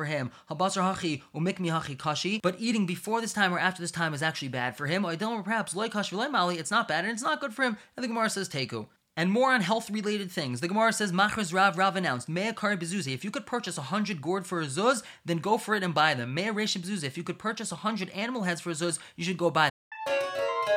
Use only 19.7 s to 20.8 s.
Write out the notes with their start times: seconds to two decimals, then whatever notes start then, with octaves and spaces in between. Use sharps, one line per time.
19.92 A5
20.06 D4 F4 G4 C#5
20.21 F#4
20.35 E4 F4 A#4
20.48 C6
20.62 G#3 A4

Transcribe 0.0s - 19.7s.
him? Habasar hachi umikmi hachi kashi, but eating before this time or after this time is actually bad for him. Or perhaps it's not bad and it's not good for him. And the Gemara says, Teku and more on health related things. The Gemara says, Machras Rav Rav announced, Mea Kari Bezuzi. If you could purchase a hundred gourd for a zuz, then go for it and buy them. Mea Reshim Bezuzi. If you could purchase a hundred animal heads for a zuz, you should go buy